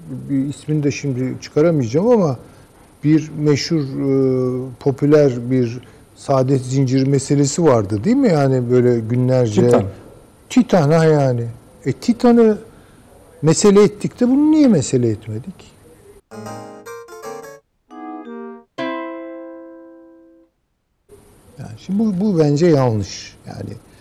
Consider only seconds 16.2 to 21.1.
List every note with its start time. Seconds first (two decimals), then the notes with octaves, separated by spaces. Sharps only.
16.32 A2 G#3
16.46 A#2 C#3 G#3 C4 D#4
16.86 A#4 C5 D6
17.08 F4 A4
17.23 D3 A#3 C4 A4 C#5 D5
17.43 D3 A4 C#5
17.91 B3 D#4 E4 G#4 F#5 D6
18.25 A#3 G4
18.78 C4 E4 C5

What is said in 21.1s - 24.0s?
Yani şimdi bu, bu bence yanlış. Yani